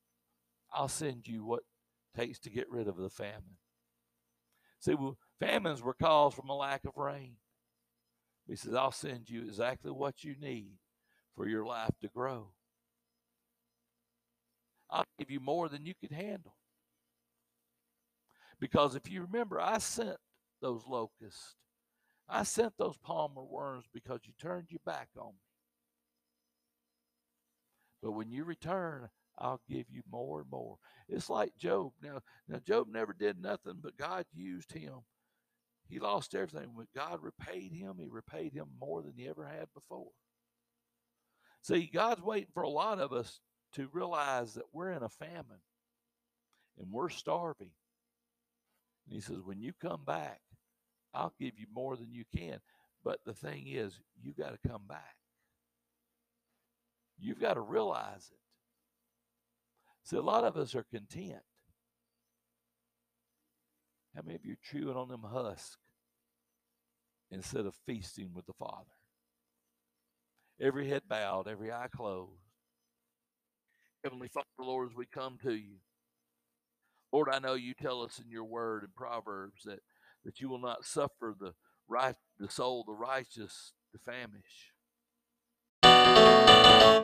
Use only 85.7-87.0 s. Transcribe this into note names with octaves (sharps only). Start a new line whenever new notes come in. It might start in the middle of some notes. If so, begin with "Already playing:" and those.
B2 B3 D4
B2
A3 C#4
B2
A2 B3 D4
B3 D4
A2
A3 C#4